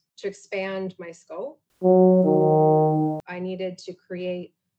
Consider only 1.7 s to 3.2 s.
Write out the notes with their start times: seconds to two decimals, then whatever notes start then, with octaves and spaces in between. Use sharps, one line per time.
1.83 F#3
2.24 D#3